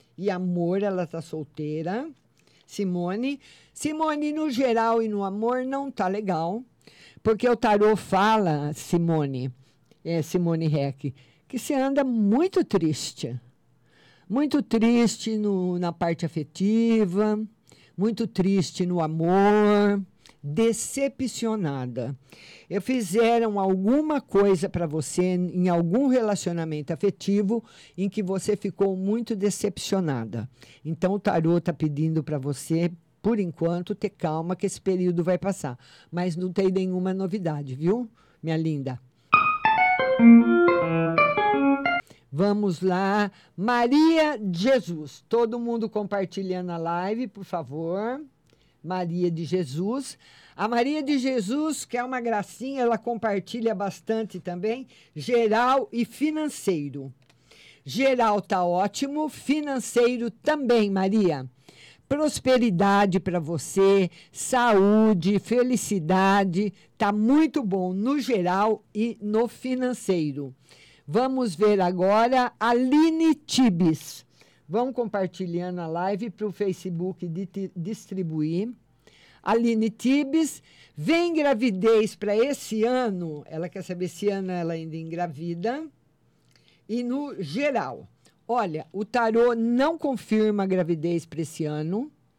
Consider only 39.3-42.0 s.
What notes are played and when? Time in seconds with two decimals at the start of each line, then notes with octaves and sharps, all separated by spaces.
39.34 D#6
39.65 A5
39.78 F#5
39.99 C5
40.19 A#3
40.41 F4
40.68 C5
40.82 E3
41.18 D5
41.37 G#4
41.54 C#4
41.86 F5